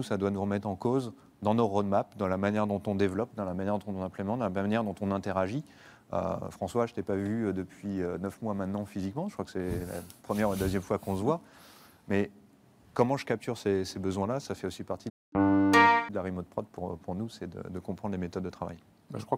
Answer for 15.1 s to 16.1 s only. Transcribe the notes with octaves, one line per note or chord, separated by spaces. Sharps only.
G2 D4
A#3 A#4 D6